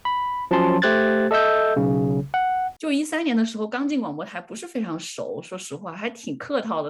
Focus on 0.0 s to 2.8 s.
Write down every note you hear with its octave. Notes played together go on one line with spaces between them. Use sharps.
B5
F3 F#3 C#4 A5 C6
A3 G4 C5 F#6 G#6 A6
A4 D#5 E5 E6 G6
B1 C#3
F#5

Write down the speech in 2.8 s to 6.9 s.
就一三年的时候，刚进广播台，不是非常熟，说实话，还挺客套的。